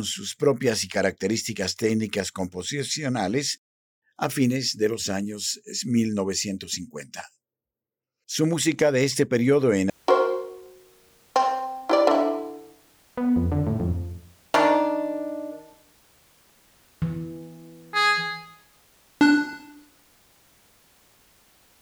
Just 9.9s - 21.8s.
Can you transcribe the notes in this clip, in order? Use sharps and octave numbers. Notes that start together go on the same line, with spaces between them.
F#4 A#4 C5
C4
E4 G4 D5
D3 E4
B3
F2
D3
A2
F2
D#3 D4
E3
G#4
D4 F#6